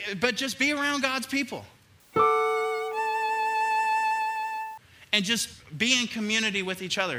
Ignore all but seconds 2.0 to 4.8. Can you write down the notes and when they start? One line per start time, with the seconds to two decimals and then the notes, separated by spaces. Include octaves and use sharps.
2.16 A4 F#5 D6
2.93 A5